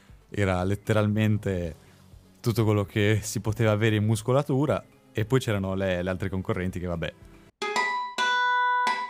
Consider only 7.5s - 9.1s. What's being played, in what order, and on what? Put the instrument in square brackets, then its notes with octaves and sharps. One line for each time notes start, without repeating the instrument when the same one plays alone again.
[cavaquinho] G#4
B5
B4
B5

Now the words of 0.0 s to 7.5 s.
era letteralmente tutto quello che si poteva avere in muscolatura e poi c'erano le, le altre concorrenti che vabbè,